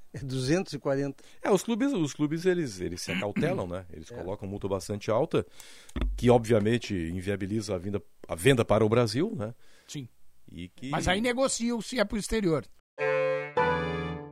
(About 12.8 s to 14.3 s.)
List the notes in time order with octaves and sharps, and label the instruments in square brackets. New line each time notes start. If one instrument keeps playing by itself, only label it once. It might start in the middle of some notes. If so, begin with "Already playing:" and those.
[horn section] D3 [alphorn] C5
[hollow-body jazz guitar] E2 F3 A5 [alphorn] D3 [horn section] C#4 G#4 D5 [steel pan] B4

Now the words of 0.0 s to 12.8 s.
É 240. É, os clubes, os clubes eles, eles se acautelam, né? Eles colocam multa bastante alta, que obviamente inviabiliza a, vinda, a venda para o Brasil, né? Sim. E que Mas aí negociam se é pro exterior.